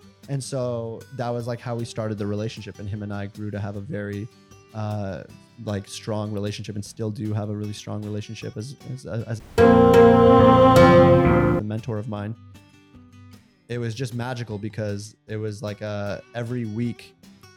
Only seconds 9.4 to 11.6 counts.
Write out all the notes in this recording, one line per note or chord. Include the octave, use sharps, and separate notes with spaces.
A#1 F2 A#3 C4
A#3
F2
F#1 F3
D2 A#2